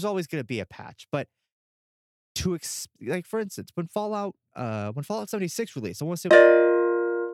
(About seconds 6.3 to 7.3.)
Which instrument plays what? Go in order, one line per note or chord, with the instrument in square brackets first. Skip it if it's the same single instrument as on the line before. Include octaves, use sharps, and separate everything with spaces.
[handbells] F4 A#4 [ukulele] D5 D#5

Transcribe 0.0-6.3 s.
always going to be a patch. But to like for instance, when Fallout uh when Fallout 76 released, I want to say it